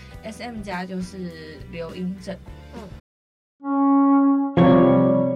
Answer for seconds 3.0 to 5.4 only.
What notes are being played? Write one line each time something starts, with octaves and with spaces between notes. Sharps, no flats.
C#4
C3 F3 G3 C#5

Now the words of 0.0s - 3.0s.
SM 家就是刘英正，嗯，